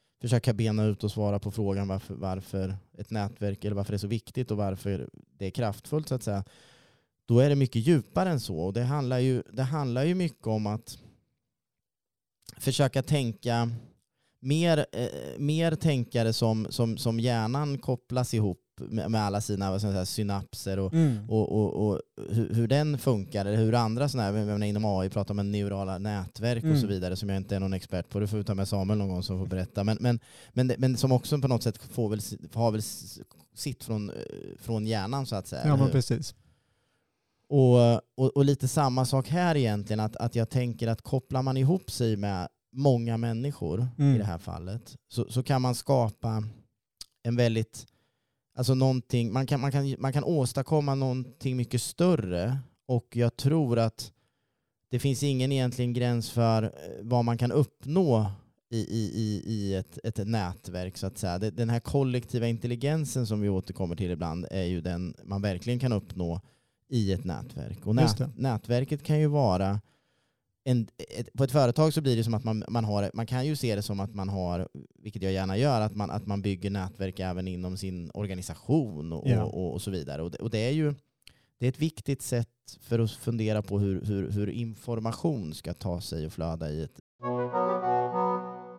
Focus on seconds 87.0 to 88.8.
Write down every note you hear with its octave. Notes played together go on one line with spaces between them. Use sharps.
B2 C#5
B4
F#3 B3 A#4
G4
B2 F#4
F#3 B3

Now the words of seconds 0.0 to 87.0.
försöka bena ut och svara på frågan varför, varför ett nätverk eller varför det är så viktigt och varför det är kraftfullt så att säga. Då är det mycket djupare än så. Och det handlar ju, det handlar ju mycket om att försöka tänka mer, eh, mer tänkare som, som, som hjärnan kopplas ihop med, med alla sina säga, synapser och, Mm. och, och, och hur, hur den funkar, eller hur andra sådana här, menar, inom AI pratar man neurala nätverk och Mm. så vidare som jag inte är någon expert på. Det får vi ta med Samuel någon gång som får berätta. Men, men, men, men som också på något sätt får väl, har väl sitt från, eh, från hjärnan så att säga. Ja, men precis. Och, och, och lite samma sak här egentligen, att, att jag tänker att kopplar man ihop sig med många människor Mm. i det här fallet så, så kan man skapa en väldigt, alltså någonting, man kan, man, kan, man kan åstadkomma någonting mycket större och jag tror att det finns ingen egentligen gräns för eh, vad man kan uppnå i, i, i, i ett, ett nätverk så att säga. Den här kollektiva intelligensen som vi återkommer till ibland är ju den man verkligen kan uppnå i ett nätverk. Och nät, nätverket kan ju vara en, ett, på ett företag så blir det som att man, man har, man kan ju se det som att man har, vilket jag gärna gör, att man, att man bygger nätverk även inom sin organisation och, Ja. och, och så vidare. Och det, och det är ju det är ett viktigt sätt för att fundera på hur, hur, hur information ska ta sig och flöda i ett,